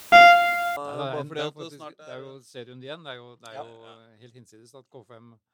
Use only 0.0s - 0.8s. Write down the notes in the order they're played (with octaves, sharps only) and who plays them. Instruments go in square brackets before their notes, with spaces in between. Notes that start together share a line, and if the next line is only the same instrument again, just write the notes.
[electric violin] F5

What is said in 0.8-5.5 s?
Nei, det, er, det, er det er jo er serien igjen. Det er jo, det er Ja. jo helt hinsides at K5